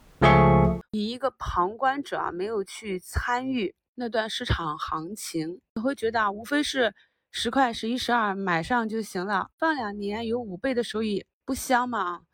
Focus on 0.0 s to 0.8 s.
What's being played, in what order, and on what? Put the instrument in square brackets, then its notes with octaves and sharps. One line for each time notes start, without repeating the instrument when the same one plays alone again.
[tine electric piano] C#2 F3 A3 G#4 E5 C#6